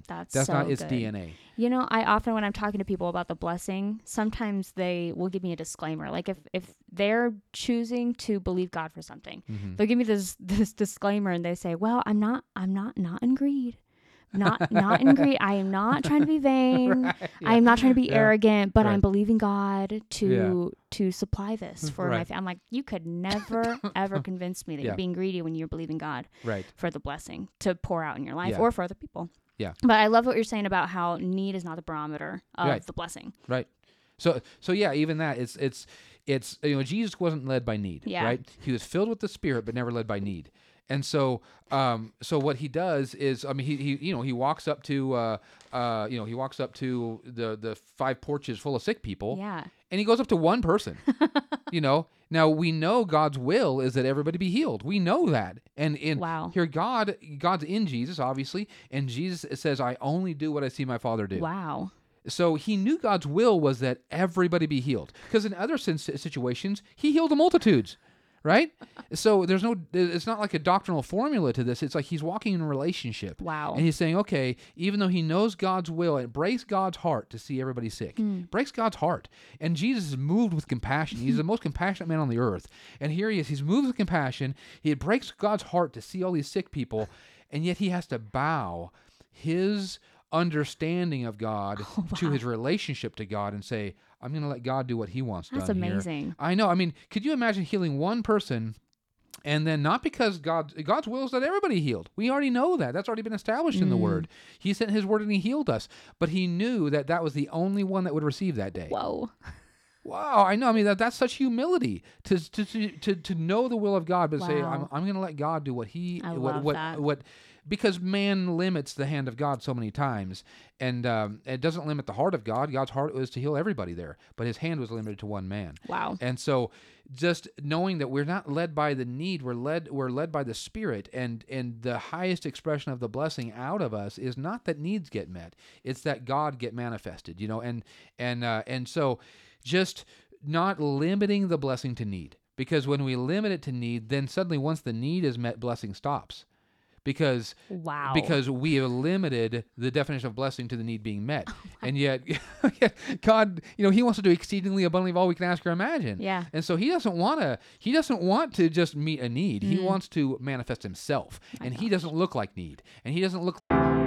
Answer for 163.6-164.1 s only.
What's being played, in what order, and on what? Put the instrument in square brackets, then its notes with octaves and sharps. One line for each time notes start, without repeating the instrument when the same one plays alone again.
[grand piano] D2 C3 E3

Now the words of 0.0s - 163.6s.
That's that's not its good. DNA. You know, I often when I'm talking to people about the blessing, sometimes they will give me a disclaimer. Like if if they're choosing to believe God for something, Mm-hmm. they'll give me this this disclaimer and they say, "Well, I'm not I'm not not in greed." Not not in greed. I am not trying to be vain. I am not trying to be Yeah. arrogant, but Right. I'm believing God to to supply this for my Right. family. I'm like, you could never ever convince me that Yeah. you're being greedy when you're believing God Right. for the blessing to pour out in your life Yeah. or for other people. Yeah. But I love what you're saying about how need is not the barometer of Right. the blessing. Right. So so yeah, even that it's it's it's you know Jesus wasn't led by need, Yeah. right? He was filled with the Spirit, but never led by need. And so um so what he does is I mean he, he you know he walks up to uh uh you know he walks up to the the five porches full of sick people Yeah. and he goes up to one person. you know, now we know God's will is that everybody be healed. We know that, and in Wow. here, God, God's in Jesus, obviously, and Jesus says, "I only do what I see my Father do." Wow. So he knew God's will was that everybody be healed. Because in other situations, he healed the multitudes, right? so there's no, it's not like a doctrinal formula to this. It's like he's walking in a relationship. Wow. And he's saying, okay, even though he knows God's will, it breaks God's heart to see everybody sick. Hmm. Breaks God's heart. And Jesus is moved with compassion. He's the most compassionate man on the earth. And here he is. He's moved with compassion. He breaks God's heart to see all these sick people. And yet he has to bow his understanding of God oh, to his relationship to God and say, I'm going to let God do what he wants That's done here." amazing. I know. I mean, could you imagine healing one person and then not because God God's will is that everybody healed. We already know that. That's already been established in the mm. word. He sent his word and he healed us. But he knew that that was the only one that would receive that day. Whoa. Wow, I know. I mean, that that's such humility to to to to, know the will of God, but say, I'm, I'm going to let God do what He I what what that. what because man limits the hand of God so many times, and um, it doesn't limit the heart of God. God's heart was to heal everybody there, but His hand was limited to one man. Wow. And so, just knowing that we're not led by the need, we're led we're led by the Spirit, and and the highest expression of the blessing out of us is not that needs get met; it's that God get manifested. You know, and and uh, and so, just not limiting the blessing to need, because when we limit it to need, then suddenly once the need is met, blessing stops. Because Wow. because we have limited the definition of blessing to the need being met, Oh and yet God, you know, He wants to do exceedingly abundantly of all we can ask or imagine. Yeah. And so He doesn't want to. He doesn't want to just meet a need. Mm. He wants to manifest Himself, and He doesn't look like need, and He doesn't look